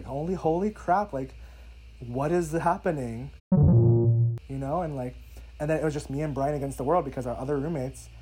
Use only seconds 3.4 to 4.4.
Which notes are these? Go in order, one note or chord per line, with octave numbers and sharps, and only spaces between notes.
F#3
D3
F#2
F3
A#2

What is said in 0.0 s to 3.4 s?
holy holy crap! Like, what is happening?